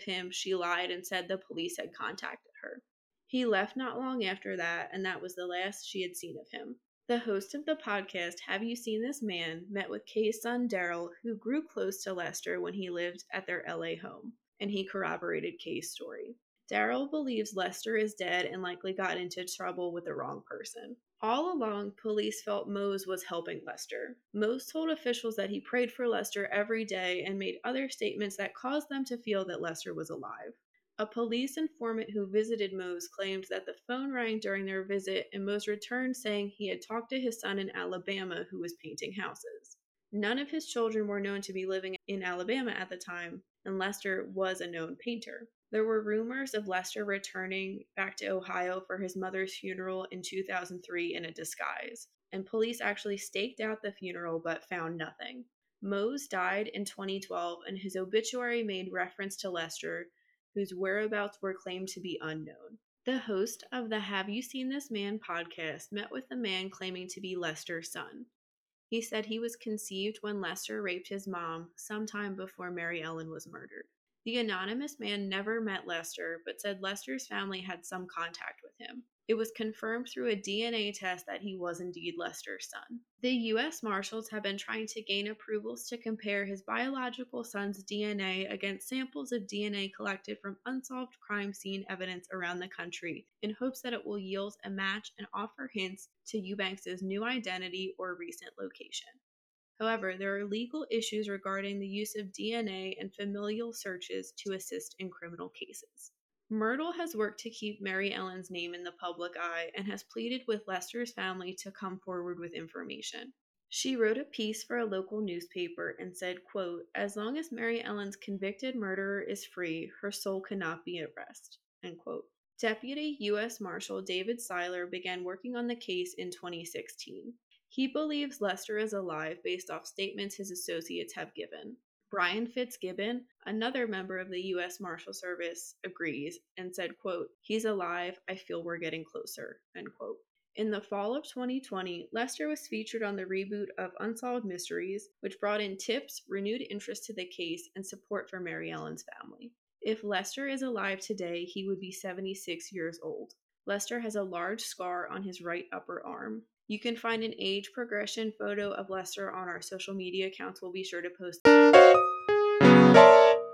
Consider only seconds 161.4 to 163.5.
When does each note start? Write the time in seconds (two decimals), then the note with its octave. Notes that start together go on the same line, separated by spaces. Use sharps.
161.45 D4 A#4
161.73 F#4 C5 C#5 D#5 F5
161.94 D#6
162.29 G#4
162.61 C#3 F#3 B3
162.94 A#4 C#5 D5 E5 A5 C6